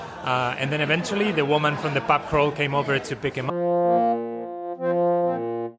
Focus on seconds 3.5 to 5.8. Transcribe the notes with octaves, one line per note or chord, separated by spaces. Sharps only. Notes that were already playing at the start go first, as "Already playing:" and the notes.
Already playing: F3
A#2 A#3
F3
F3 C4
A#2 C4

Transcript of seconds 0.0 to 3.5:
Uh, and then eventually the woman from the pub crawl came over to pick him